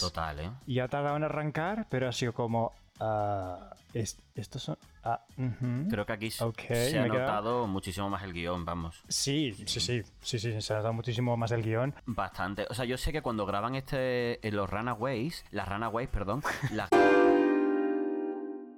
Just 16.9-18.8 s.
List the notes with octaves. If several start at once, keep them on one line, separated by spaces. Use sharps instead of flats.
B3 D4 D#4 F4 G4 G#4